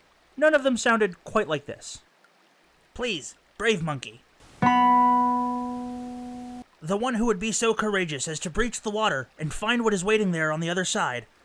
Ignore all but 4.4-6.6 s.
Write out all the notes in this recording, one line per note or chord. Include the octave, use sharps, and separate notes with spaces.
B3 B5